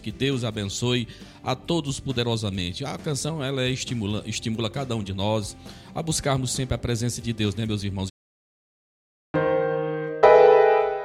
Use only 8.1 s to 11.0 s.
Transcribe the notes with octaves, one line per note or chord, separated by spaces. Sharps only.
D#3 C5
G#4 A4 B4 D#5 E5 G5